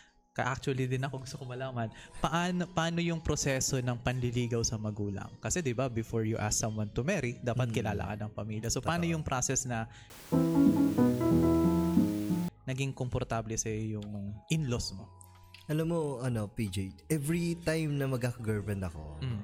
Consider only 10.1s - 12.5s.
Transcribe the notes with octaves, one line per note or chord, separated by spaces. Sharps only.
E3 C4
C#4
G#2
C#4
B2 B3
E4
E2
E4
F3
G#2
F3